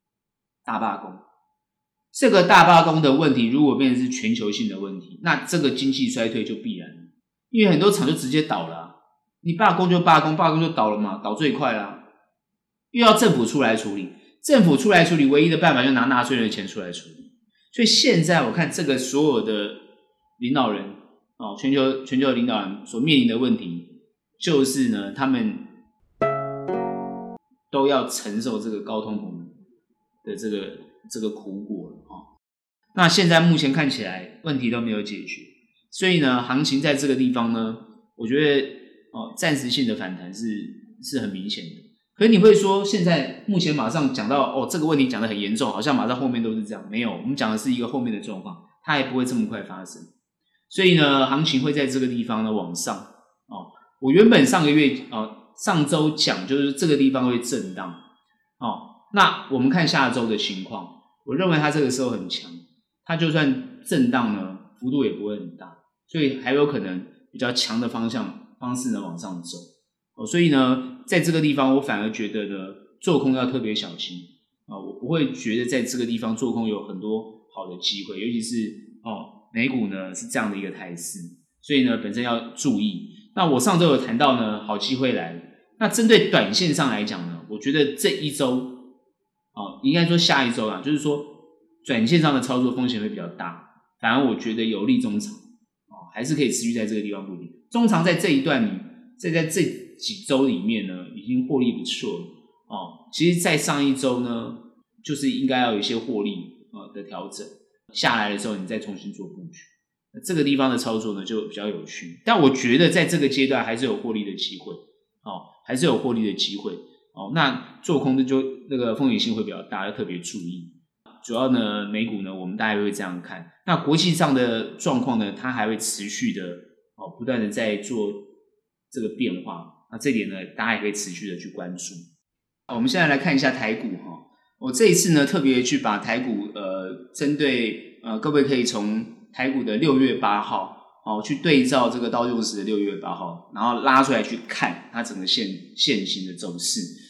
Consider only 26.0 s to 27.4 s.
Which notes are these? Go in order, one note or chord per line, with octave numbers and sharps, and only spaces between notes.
C#3 E5
F#3
A#3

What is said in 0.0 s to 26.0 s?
大罢工，这个大罢工的问题，如果变成是全球性的问题，那这个经济衰退就必然，因为很多厂就直接倒了。你罢工就罢工，罢工就倒了嘛，倒最快啦。又要政府出来处理，政府出来处理，唯一的办法就拿纳税人的钱出来处理。所以现在我看这个所有的领导人哦，全球全球领导人所面临的问题，就是呢，他们